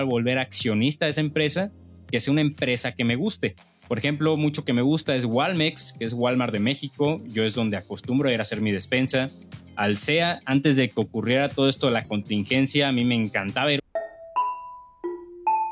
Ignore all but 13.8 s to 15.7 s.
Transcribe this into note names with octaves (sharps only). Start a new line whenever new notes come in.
E5
B5
F4
A5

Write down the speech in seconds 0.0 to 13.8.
volver accionista de esa empresa, que sea una empresa que me guste. Por ejemplo, mucho que me gusta es Walmex, que es Walmart de México. Yo es donde acostumbro ir a hacer mi despensa. Alsea, antes de que ocurriera todo esto de la contingencia, a mí me encantaba ir